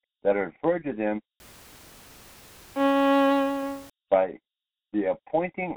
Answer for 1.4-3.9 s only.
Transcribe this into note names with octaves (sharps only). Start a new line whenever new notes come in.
C#4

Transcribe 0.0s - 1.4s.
that are referred to them